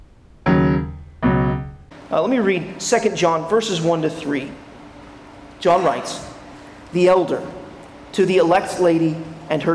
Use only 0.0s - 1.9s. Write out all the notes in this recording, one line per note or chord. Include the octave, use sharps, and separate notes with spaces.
D#2 C#3 F#3
C#2 B2 F#3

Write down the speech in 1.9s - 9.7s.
Uh, let me read 2 John, verses 1 to 3. John writes, The elder, to the elect lady and her